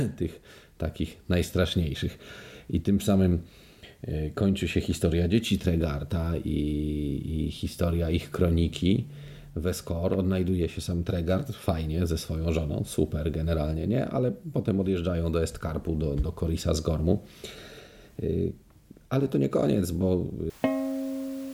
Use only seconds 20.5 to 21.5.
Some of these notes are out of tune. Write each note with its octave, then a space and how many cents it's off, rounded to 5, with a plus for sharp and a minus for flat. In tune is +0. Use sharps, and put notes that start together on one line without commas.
C4 +45 D#5 +40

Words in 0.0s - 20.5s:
tych takich najstraszniejszych. I tym samym kończy się historia dzieci Tregarta i, i historia ich kroniki. Weskor odnajduje się sam Tregard, fajnie, ze swoją żoną, super generalnie, nie? Ale potem odjeżdżają do Estkarpu, do, do Korisa z Gormu. Ale to nie koniec, bo